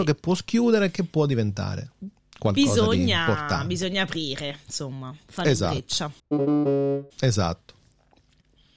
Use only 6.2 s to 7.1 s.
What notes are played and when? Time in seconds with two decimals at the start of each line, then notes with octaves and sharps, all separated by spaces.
6.31 D3
6.38 C#3
6.47 D3
6.65 C#3